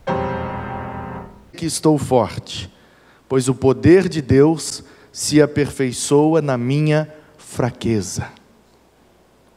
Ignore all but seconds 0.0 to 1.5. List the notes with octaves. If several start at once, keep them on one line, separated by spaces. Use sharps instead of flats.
E1 C2 F2 G4 C5 C#5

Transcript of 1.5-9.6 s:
que estou forte, pois o poder de Deus se aperfeiçoa na minha fraqueza.